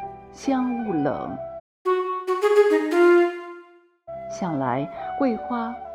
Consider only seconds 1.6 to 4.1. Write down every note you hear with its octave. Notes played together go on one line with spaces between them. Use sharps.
F#4
F#4
G#4
G#4
D#4
F4